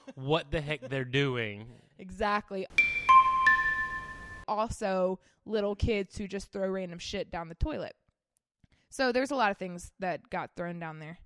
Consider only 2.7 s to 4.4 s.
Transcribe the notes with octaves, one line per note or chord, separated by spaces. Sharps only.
D7
C6
A6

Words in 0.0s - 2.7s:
what the heck they're doing. Exactly.